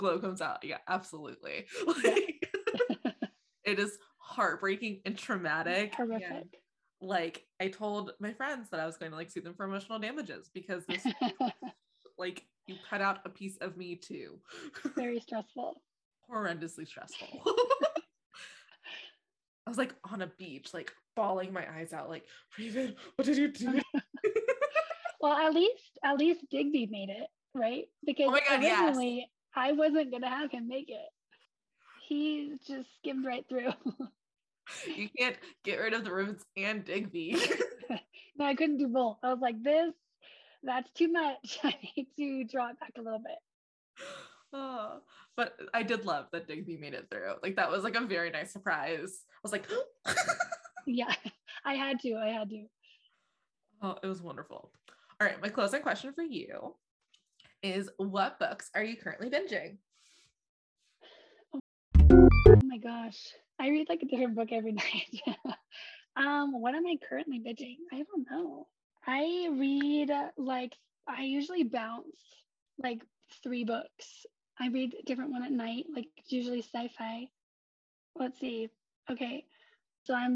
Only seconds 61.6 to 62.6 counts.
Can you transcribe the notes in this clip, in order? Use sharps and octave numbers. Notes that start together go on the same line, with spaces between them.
D2 D3 A3
F1 C4 F4 F#4
D6
G#2 F#4 G#4 A4